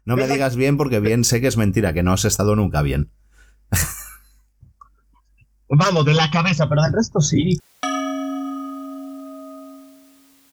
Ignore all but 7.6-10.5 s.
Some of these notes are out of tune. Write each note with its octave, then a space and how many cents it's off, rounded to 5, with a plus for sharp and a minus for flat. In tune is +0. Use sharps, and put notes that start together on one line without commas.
C#4 -25 D#5 +35 D#6 +0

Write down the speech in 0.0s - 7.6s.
no me digas bien porque bien sé que es mentira, que no has estado nunca bien. Vamos, de la cabeza, pero del resto sí.